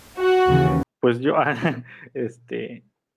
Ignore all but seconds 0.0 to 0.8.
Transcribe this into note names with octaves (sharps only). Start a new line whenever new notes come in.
F#4
D#2 C#3 E3